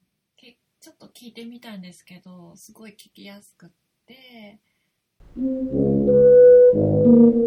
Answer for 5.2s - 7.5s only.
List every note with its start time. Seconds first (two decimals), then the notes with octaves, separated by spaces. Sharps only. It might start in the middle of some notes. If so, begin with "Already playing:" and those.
5.38 C4
5.72 C#2
6.08 B4
6.73 G#1
7.05 A#3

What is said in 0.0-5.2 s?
ちょっと聞いてみたんですけど、すごい聞きやすくって、